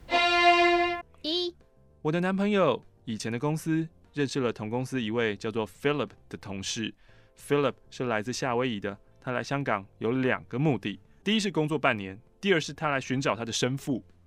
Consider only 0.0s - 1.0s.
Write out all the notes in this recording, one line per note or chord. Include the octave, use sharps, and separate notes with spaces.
F4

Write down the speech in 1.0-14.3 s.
一，我的男朋友以前的公司认识了同公司一位叫做 Philip 的同事。Philip 是来自夏威夷的，他来香港有两个目的：第一是工作半年，第二是他来寻找他的生父。